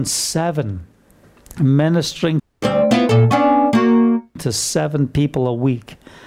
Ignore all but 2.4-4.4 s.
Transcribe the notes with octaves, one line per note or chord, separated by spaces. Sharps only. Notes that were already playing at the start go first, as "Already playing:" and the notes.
D2 G3 C4
B3 E4 F4
A#2 A4
B3 C#4 D4
A#3 F#4